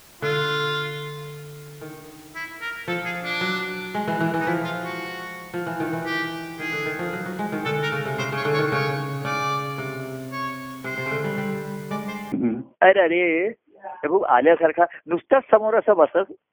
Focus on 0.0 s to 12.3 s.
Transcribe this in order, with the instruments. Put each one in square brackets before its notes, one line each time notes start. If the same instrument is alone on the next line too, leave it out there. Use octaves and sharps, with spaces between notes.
[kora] D3 [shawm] F4
[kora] D#3
[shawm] E4
A#4
[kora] F3 [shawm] A4
[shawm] G#4
D4
[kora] F#3
G#3
E3
E3
E3
[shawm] D#4
[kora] F3 [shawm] E4
[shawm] F4
F#4
[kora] F3
E3
D#3
E3
[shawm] G4
[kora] D#3 [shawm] G#4
[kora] D3
D#3
F3
F#3
F#3
G#3
D#3
[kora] D3 [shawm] A4
[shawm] A#4
[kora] C#3
C3
[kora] C#3 [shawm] C5
[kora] C#3 [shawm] C#5
[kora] D3
[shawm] C#5
[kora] D#3
[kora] C#3 [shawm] C#5
[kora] C#3 [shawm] D5
[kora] C3
[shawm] C#5
[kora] C3 [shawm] C5
[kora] C3
C#3
D3
G3
G3
[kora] G#3 [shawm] D5
[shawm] C5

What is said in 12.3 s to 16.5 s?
अरे अरे. प्रभू आल्यासारखा नुसताच समोर असं बसत.